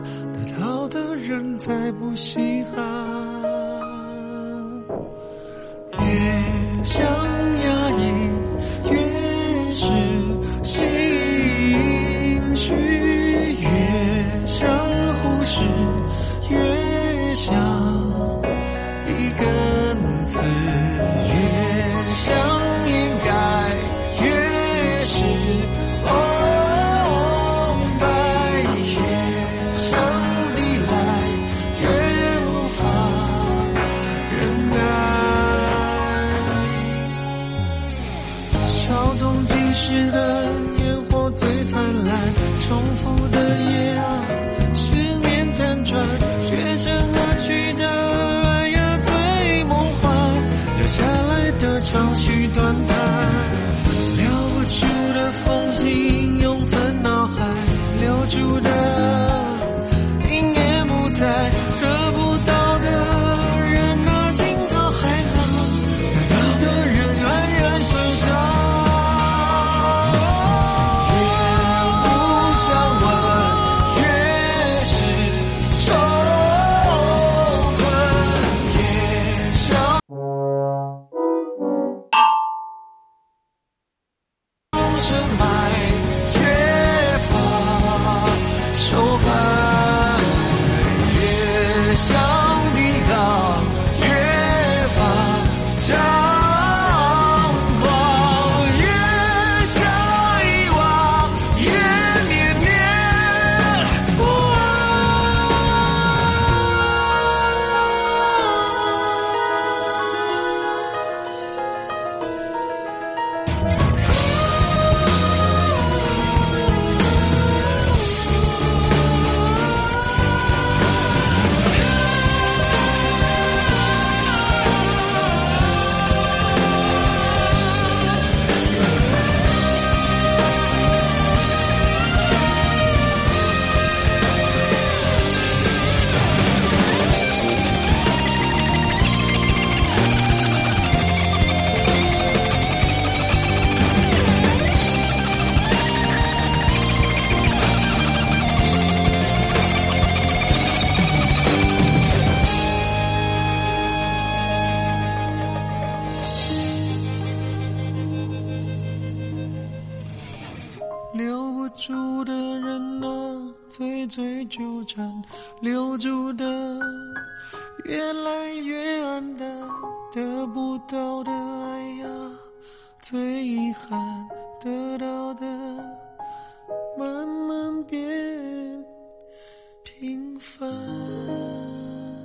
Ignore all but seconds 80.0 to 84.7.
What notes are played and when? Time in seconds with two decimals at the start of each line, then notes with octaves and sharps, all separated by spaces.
80.11 C#3
81.14 D#4 E4 F#4 B4
81.58 F#3 G3 B3 C#4 D4 B4
82.13 A5 A#5 C6 D6